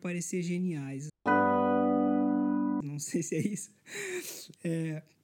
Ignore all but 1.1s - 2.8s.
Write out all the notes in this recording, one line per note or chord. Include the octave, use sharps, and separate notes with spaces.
G2 B3 B4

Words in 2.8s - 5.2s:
Não sei se é isso. É,